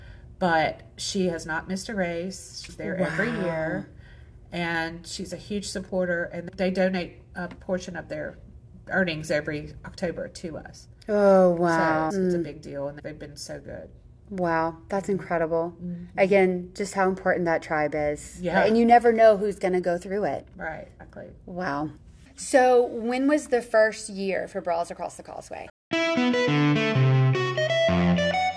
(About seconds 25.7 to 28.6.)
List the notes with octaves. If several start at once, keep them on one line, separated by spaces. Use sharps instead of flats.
E4
B3
B4
D3
A3
C3
F#4
D#5
E5
F2
D5
F#5